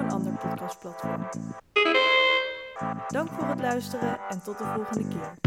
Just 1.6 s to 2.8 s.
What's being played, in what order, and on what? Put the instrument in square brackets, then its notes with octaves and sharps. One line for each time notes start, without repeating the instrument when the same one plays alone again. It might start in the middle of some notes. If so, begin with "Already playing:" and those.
[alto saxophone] G#4
E4
C5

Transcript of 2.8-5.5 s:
Dank voor het luisteren en tot de volgende keer.